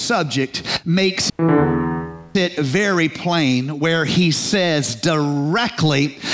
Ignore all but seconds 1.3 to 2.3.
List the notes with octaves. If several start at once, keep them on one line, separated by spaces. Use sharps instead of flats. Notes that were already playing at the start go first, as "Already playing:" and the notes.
E3
D3
E2